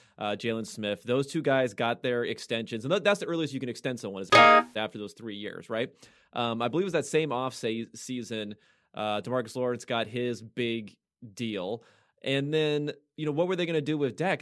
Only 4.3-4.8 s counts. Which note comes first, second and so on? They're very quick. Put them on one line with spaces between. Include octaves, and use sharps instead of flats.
G#4 D#4 A#3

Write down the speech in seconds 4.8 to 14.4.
after those three years, right? Um, I believe it was that same off season. Uh, Demarcus Lawrence got his big deal. And then, you know, what were they going to do with Dak?